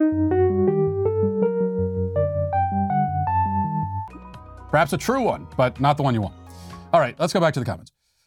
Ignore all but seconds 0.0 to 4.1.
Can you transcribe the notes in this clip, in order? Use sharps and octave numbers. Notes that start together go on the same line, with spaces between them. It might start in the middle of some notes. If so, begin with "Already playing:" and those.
Already playing: D#4
F#2
F#2 F#4
G3
D#3 G4
G2
G2 A4
G3
F#3 A#4
F#3
F#2
F#2
D3 D5
F#2
F#2 G5
G3
D3 F#5
F#2
F#2 A5
G3
D#3
G2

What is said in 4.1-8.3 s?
Perhaps a true one, but not the one you want. All right, let's go back to the comments.